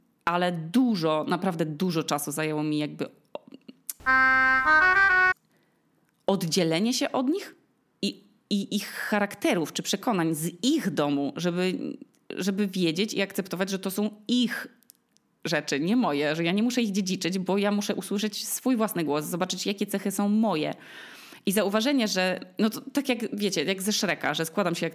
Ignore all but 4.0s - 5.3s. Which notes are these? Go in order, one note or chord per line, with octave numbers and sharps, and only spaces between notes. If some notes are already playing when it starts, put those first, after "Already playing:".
C4
D#4
F#4
G4
F#4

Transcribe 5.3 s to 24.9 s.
oddzielenie się od nich i, i ich charakterów czy przekonań z ich domu, żeby, żeby wiedzieć i akceptować, że to są ich rzeczy, nie moje, że ja nie muszę ich dziedziczyć, bo ja muszę usłyszeć swój własny głos, zobaczyć, jakie cechy są moje. I zauważenie, że no to, tak jak wiecie, jak ze Szreka, że składam się jak